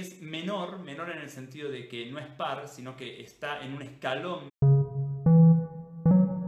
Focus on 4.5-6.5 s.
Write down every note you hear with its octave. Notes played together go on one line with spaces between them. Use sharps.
C#3
E3
E3
F#3